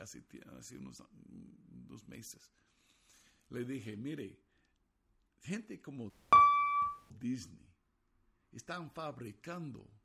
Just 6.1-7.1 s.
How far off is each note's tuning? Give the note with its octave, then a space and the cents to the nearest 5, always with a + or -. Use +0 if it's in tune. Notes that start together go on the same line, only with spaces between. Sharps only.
D6 -30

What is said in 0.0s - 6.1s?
hace, hace unos dos meses. Le dije, mire, gente como